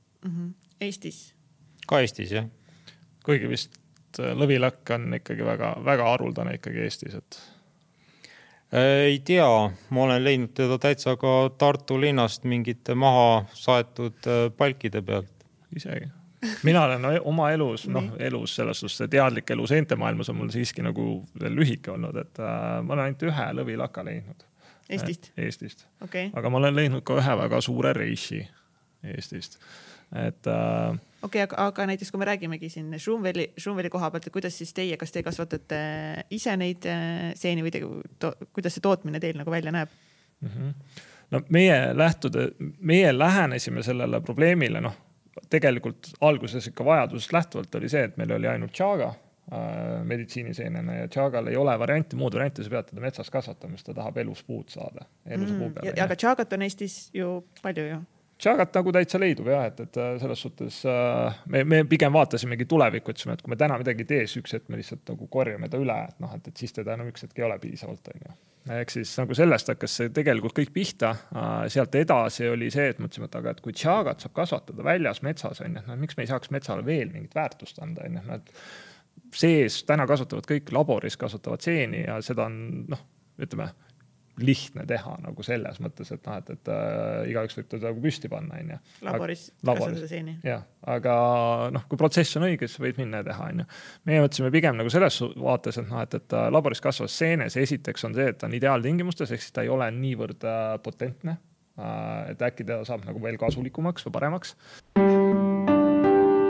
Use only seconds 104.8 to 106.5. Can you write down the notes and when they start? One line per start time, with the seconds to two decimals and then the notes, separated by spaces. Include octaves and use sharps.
104.96 G3
105.32 G3
105.67 D4
106.04 G4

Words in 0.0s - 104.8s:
mm. -hmm. Eestis? ka Eestis jah. kuigi vist äh, lõvilakk on ikkagi väga-väga haruldane ikkagi Eestis, et. ei tea, ma olen leidnud teda täitsa ka Tartu linnast mingite maha saetud palkide pealt. isegi mina olen oma elus, noh elus selles suhtes teadlik elu seente maailmas on mul siiski nagu veel lühike olnud, et äh, ma olen ainult ühe lõvilaka leidnud. Eestist? Eestist okay., aga ma olen leidnud ka ühe väga suure reishi Eestist, et äh,. okei okay,, aga, aga näiteks kui me räägimegi siin Schumveli, Schumveli koha pealt, et kuidas siis teie, kas te kasvatate ise neid äh, seeni või te, to, kuidas see tootmine teil nagu välja näeb mm? -hmm. no meie lähtuda, meie lähenesime sellele probleemile, noh tegelikult alguses ikka vajadusest lähtuvalt oli see, et meil oli ainult Chaga äh, meditsiiniseenena ja Chagal ei ole varianti, muud varianti, sa pead teda metsas kasvatama, sest ta tahab elus puud saada, elusa puu peale. aga Chagat on Eestis ju palju ju Chagat nagu täitsa leidub jah, et, et äh, selles suhtes äh, me, me pigem vaatasimegi tulevikku, ütlesime, et kui me täna midagi ei tee, siis üks hetk me lihtsalt nagu korjame ta üle, et noh, et, et siis teda enam üks hetk ei ole piisavalt, on ju ehk siis nagu sellest hakkas see tegelikult kõik pihta. sealt edasi oli see, et mõtlesime, et aga, et kui tšaagat saab kasvatada väljas metsas on ju, et noh, miks me ei saaks metsale veel mingit väärtust anda, on ju, noh et sees täna kasutavad kõik laboris kasutavad seeni ja seda on noh, ütleme lihtne teha nagu selles mõttes, et noh, et, et äh, igaüks võib teda nagu püsti panna, on ju. laboris kasvatada seeni. jah, aga noh, kui protsess on õige, siis võid minna ja teha, on ju. meie mõtlesime pigem nagu selles vaates, et noh, et, et laboris kasvavas seenes esiteks on see, et ta on ideaaltingimustes, ehk siis ta ei ole niivõrd äh, potentne Äh, et äkki ta saab nagu veel kasulikumaks või paremaks.